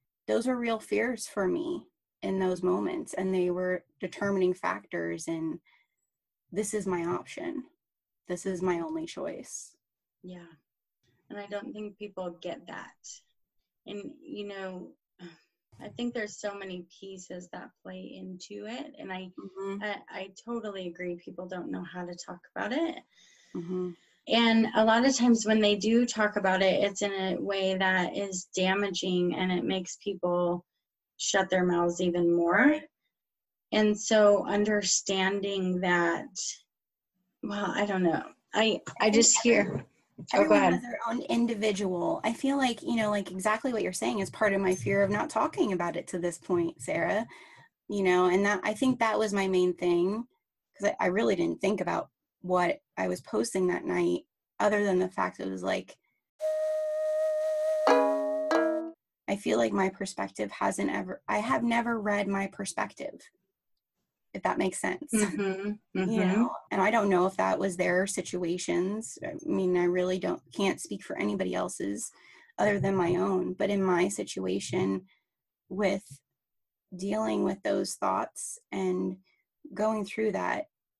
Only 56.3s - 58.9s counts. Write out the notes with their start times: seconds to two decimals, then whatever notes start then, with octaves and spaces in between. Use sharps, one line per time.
56.41 D#5
57.87 C#4 G#4 B4
58.51 A#3 E4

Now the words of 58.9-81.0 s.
I feel like my perspective hasn't ever. I have never read my perspective if that makes sense. Mm-hmm, mm-hmm. You know, and I don't know if that was their situations. I mean, I really don't can't speak for anybody else's other than my own. But in my situation, with dealing with those thoughts and going through that,